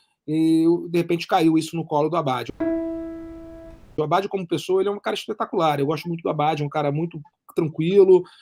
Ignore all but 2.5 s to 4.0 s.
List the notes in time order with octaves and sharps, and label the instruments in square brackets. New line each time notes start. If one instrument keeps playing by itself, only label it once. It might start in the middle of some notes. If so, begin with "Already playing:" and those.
[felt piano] E4